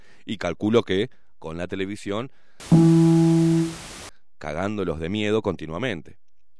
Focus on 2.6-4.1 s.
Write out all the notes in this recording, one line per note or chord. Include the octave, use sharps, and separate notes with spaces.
E3